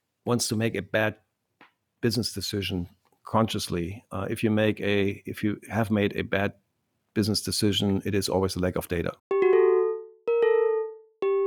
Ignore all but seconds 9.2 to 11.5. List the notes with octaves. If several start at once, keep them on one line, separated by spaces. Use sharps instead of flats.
G4
F#4
A4
A#4
A4
G4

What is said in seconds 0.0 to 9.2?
wants to make a bad business decision consciously. Uh, if you make a if you have made a bad business decision, it is always a lack of data.